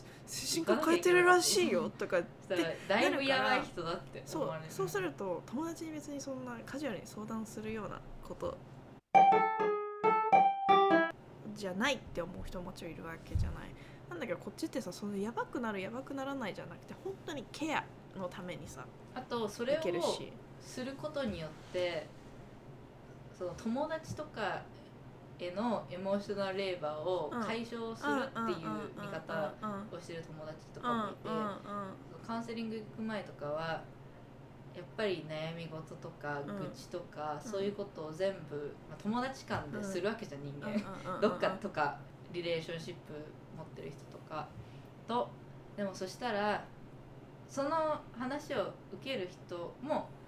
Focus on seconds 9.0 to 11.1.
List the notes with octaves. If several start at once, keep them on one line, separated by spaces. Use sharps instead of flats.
G5
A4
G#4
A4
G5
G4
E4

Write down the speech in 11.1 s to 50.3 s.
じゃないって思う人ももちろんいる。わけじゃないなんだけどこっちってさそのやばくなるやばくならないじゃなくて本当にケアのためにさあとそれをし。することによってその友達とかへのエモーショナルレーバーを解消するっていう見方をしてる友達とかもいてカウンセリング行く前とかはやっぱり悩み事とかうん。愚痴とか、うん。そういうことを全部、まあ、友達間でするわけじゃん人間、どっかとかリレーションシップ持ってる人とかとでもそしたらその話を受ける人も